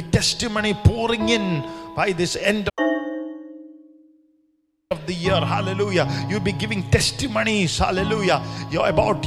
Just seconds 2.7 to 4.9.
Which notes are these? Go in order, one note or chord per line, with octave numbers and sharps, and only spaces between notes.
D4 D#4 C5 C#5 E5 C#6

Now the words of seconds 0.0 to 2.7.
testimony pouring in by this end